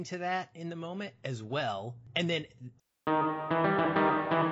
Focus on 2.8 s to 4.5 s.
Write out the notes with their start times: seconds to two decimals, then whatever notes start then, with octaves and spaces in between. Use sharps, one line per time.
3.07 D#3
3.51 E3
3.64 G3
3.78 E3
3.96 D#3 G3
4.31 E3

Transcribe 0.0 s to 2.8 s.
to that in the moment as well. And then,